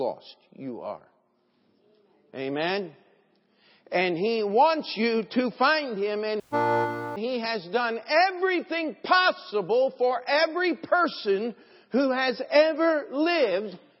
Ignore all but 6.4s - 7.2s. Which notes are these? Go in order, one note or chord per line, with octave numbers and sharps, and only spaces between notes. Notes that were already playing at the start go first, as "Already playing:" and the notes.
A#2 D4
A#2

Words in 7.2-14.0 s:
he has done everything possible for every person who has ever lived